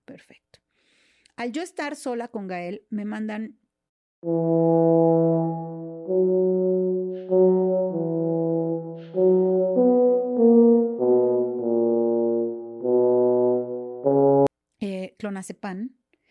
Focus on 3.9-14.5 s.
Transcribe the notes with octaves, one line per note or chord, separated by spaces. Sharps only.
E3
F#3
F#3
E3
F#3
B3
A#3
B2
A#2
B2
C#3